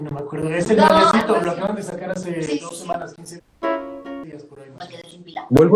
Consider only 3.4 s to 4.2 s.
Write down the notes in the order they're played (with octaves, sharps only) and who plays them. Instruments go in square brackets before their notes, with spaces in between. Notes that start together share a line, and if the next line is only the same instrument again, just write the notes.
[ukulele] C#4 F4 A#4 C#5 [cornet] E4
[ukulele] C#4 F4 A#4 C#5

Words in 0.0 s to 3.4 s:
no me acuerdo. Es el No, nuevecito, algo lo acaban de sacar hace Sí, dos sí. semanas, 15